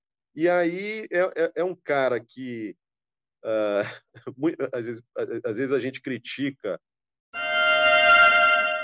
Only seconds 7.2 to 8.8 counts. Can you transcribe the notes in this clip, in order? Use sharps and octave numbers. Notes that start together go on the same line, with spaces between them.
D#5 F5 F6 G6